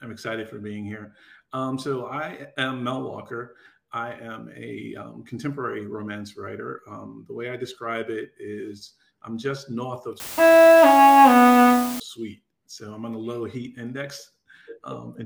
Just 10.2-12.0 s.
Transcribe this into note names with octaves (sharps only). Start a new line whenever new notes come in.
E4
C#4
B3